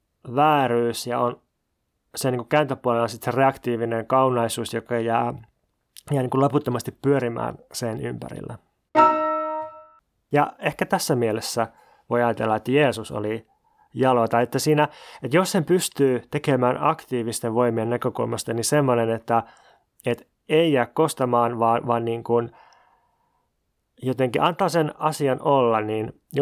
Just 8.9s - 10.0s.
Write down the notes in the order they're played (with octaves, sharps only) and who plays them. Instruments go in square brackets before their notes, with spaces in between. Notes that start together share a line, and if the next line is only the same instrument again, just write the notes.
[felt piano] D#4 A#5 E6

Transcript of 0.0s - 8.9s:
vääryys ja on se niin kääntöpuolella on sitten se reaktiivinen kaunaisuus, joka jää, jää niin kuin loputtomasti pyörimään sen ympärillä.